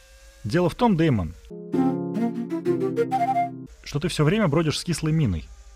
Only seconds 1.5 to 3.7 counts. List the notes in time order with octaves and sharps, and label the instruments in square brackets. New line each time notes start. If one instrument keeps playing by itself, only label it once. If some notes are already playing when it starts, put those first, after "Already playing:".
Already playing: [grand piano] F3 G#3
[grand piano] C#3 F3 [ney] C4
[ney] G#3
A#3
A#3
E4
[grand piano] C3 E3 [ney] F4
[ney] G4
A#4
G5
F5
G5
F5